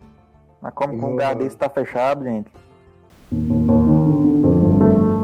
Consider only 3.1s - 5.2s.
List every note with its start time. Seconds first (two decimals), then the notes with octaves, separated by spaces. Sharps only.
3.31 D#2
3.50 D#2
3.68 D#2
3.87 D#3
4.06 D3
4.24 D3
4.43 F2
4.62 G1
4.81 A3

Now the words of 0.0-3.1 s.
Mas como que um Eu- lugar desse tá fechado, gente?